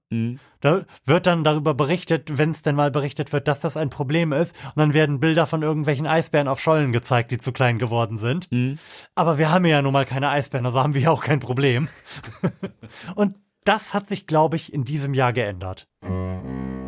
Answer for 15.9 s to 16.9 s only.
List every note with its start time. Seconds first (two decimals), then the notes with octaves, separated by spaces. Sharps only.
16.03 F#2
16.46 C2